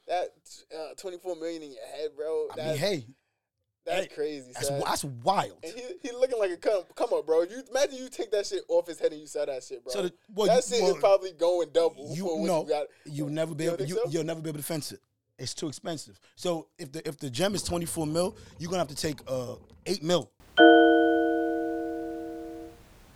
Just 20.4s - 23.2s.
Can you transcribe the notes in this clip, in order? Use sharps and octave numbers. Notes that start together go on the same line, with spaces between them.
E4 A#4 D#5 F5 F#6 G7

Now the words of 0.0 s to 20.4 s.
That uh, 24 million in your head, bro. I mean, hey, that's hey, crazy. that's that's wild. And he, he looking like a come come up, bro. You imagine you take that shit off his head and you sell that shit, bro. So the- well, that shit well, is probably going double. You no, you got. you'll never be able. You, so? you'll never be able to fence it. It's too expensive. So if the if the gem is twenty four mil, you're gonna have to take uh eight mil.